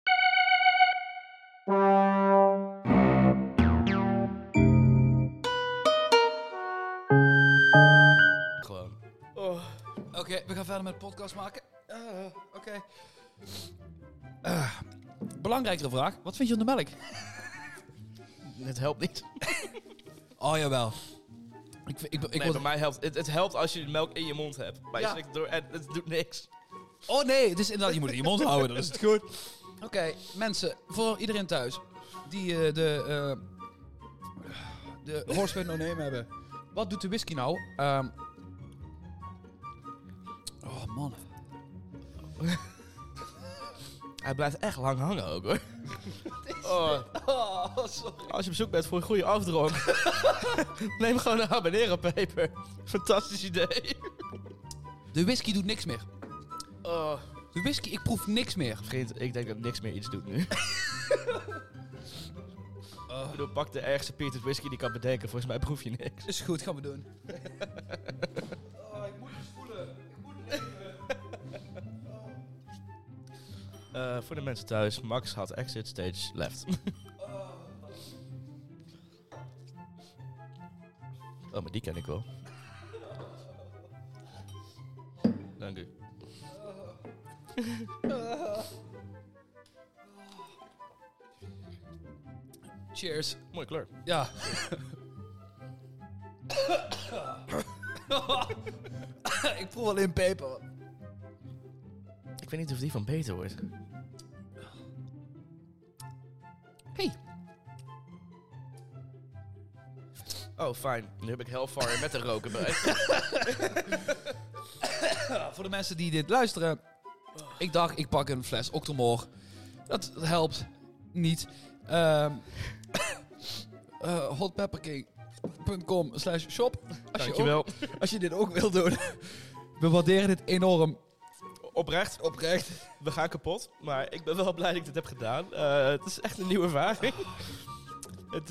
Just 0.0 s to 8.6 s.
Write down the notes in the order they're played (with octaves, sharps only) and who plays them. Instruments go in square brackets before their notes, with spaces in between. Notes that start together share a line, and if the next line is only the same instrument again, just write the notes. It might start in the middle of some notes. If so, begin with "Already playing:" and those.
[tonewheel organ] F#5
[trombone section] G3
[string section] C2
[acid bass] E2 [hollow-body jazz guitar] A#2
[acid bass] G3
[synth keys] B1 F#2 C3 A3 D#4 D7
[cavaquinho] B4
D#5
A#4
[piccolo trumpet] F#4
[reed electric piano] C#3 G#4 [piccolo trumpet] G6
[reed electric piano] D3 D#5 G#5
F#6